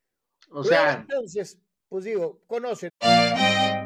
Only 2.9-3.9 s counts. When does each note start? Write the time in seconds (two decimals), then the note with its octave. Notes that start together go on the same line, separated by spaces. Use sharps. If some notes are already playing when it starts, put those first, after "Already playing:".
3.03 A#2 F3 A#3 D5 F5
3.37 G#2 G3 C4 D#5 G5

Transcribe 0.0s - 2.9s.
O sea. entonces, pues digo, conoce